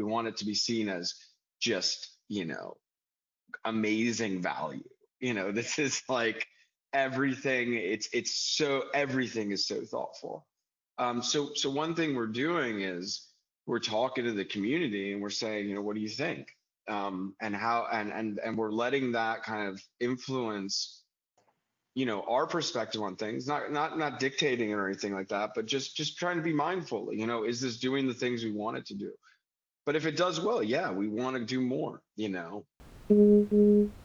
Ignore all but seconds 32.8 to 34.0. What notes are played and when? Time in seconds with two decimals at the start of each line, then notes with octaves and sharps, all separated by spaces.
33.10 G#3
33.52 G#3